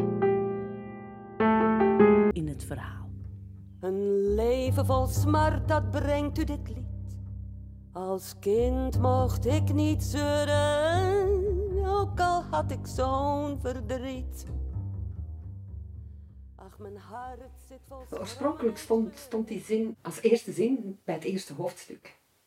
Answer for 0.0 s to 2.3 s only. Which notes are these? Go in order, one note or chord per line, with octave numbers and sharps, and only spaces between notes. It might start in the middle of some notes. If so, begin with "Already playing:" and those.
Already playing: A#2 F3 G#3 G4
G4
A3 A4
A3 A4
G4
G#3 G#4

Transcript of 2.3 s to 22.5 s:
in het verhaal. Een leven vol smart, dat brengt u dit lied. Als kind mocht ik niet zeuren, ook al had ik zo'n verdriet. Ach, mijn hart zit vol... Oorspronkelijk stond, stond die zin als eerste zin bij het eerste hoofdstuk.